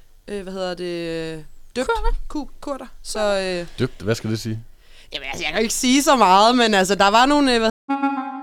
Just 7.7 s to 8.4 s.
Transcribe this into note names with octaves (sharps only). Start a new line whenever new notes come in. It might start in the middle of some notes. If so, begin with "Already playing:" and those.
C#4
C#4
C4